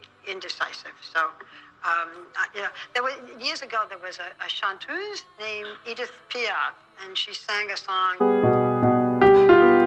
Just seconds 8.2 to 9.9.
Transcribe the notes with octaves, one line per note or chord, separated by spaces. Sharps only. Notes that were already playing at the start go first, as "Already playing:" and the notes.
Already playing: G3 B3 G#4
B2
B2
G3 G4
F4
B3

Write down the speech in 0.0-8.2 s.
indecisive. So Um, uh, you know, there were, years ago there was a, a chanteuse named Edith Piaf, and she sang a song